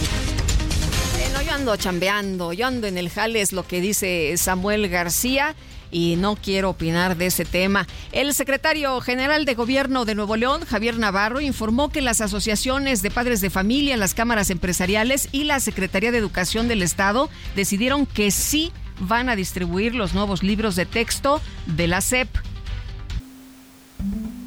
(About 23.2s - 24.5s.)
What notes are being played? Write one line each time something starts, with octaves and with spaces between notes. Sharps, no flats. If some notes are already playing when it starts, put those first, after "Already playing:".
Already playing: C4
G3
A3
B3